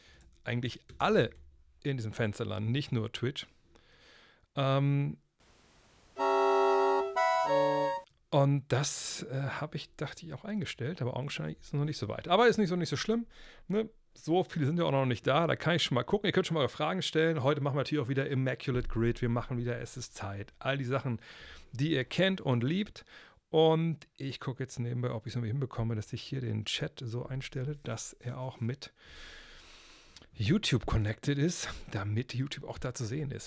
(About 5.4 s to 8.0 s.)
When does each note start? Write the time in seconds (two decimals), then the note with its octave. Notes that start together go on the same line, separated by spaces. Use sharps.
6.19 C#4 G4 E5 A#5
7.16 E5 F#5 B5
7.46 D3 C#5 A#5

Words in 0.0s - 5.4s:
eigentlich alle in diesem Fenster landen, nicht nur Twitch. Ähm,